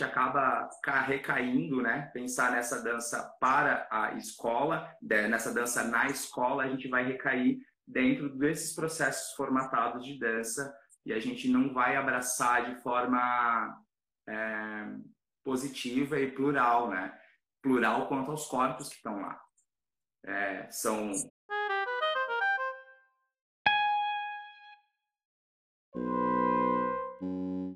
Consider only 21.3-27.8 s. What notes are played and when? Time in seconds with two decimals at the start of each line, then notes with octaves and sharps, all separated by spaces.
21.51 G#4
21.69 G4
21.87 B4
22.01 D#5
22.15 C5
22.29 A#4
22.41 G5
22.58 C5
23.66 G#5
25.95 B1 B4 C5
27.21 F#2